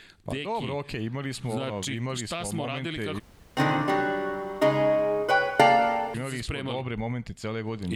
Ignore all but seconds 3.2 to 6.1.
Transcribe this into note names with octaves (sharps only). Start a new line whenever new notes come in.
A#2 D3 D#3 C4
F#3 G3
C#3 G#3 D#4
B4 C#5 G5
A#3 A4 D5 F5 G5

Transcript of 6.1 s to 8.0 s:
imali smo dobre momente cele godine.